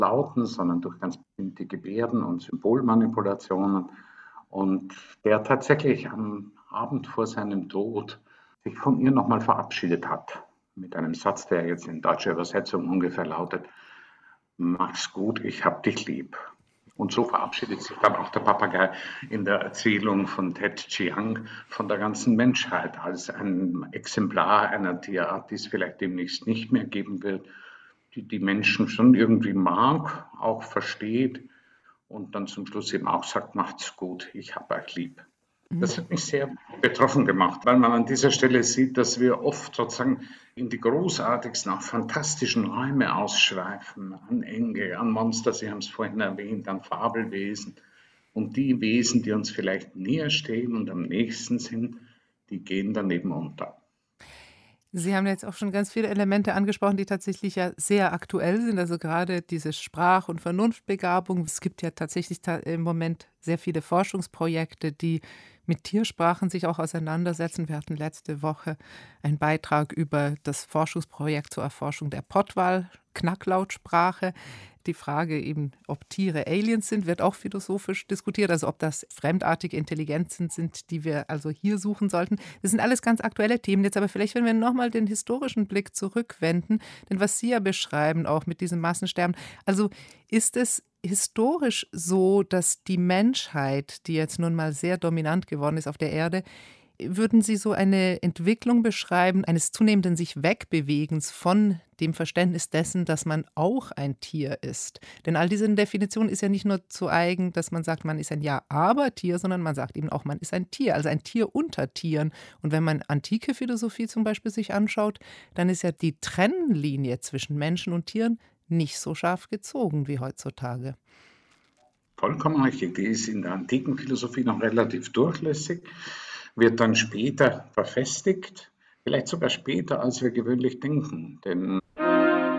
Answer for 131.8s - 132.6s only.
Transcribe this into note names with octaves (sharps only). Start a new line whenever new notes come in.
F3 C4 D#4 F4